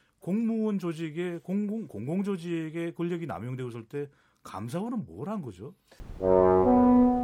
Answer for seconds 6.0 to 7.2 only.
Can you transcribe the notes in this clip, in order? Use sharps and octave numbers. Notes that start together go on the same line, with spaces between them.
F#2
B3